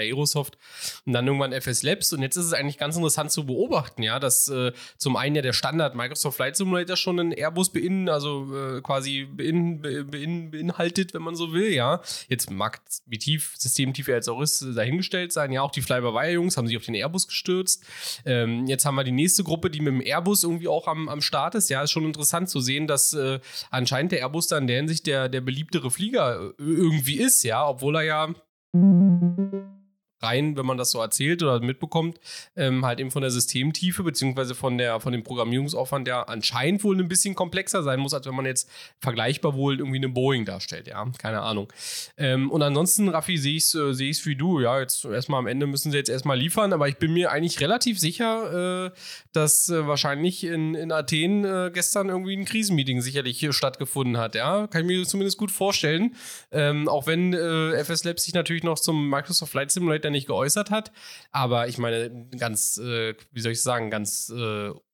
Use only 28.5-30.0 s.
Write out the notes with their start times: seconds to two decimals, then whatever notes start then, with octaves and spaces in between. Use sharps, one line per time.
28.74 F3
28.82 G3
28.92 F3
29.01 G3
29.09 F3
29.21 F3
29.38 G3
29.52 G3